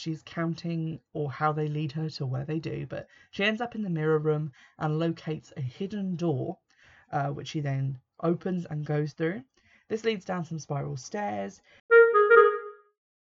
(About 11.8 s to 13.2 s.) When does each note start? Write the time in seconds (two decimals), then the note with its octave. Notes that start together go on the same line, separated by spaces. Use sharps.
11.91 A#4
12.14 G#4
12.30 A#4
12.36 G#4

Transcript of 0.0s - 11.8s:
she's counting or how they lead her to where they do, but she ends up in the mirror room and locates a hidden door, uh, which she then opens and goes through. This leads down some spiral stairs,